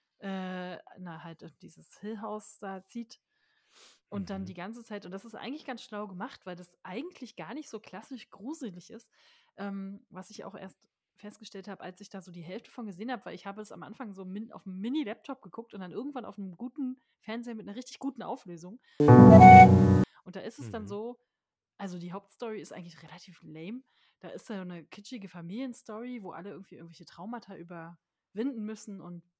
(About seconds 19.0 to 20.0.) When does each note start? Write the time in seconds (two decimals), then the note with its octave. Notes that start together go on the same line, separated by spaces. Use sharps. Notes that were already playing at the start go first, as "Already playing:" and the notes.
Already playing: D3
19.08 B2
19.18 G2
19.27 F#2 E5
19.39 F#5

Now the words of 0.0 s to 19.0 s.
äh, na, halt in dieses Hill House da zieht. Und dann die Mhm. ganze Zeit, und das ist eigentlich ganz schlau gemacht, weil das eigentlich gar nicht so klassisch gruselig ist, ähm, was ich auch erst festgestellt habe, als ich da so die Hälfte von gesehen habe, weil ich habe es am Anfang so min auf einem Mini-Laptop geguckt und dann irgendwann auf einem guten Fernseher mit einer richtig guten Auflösung.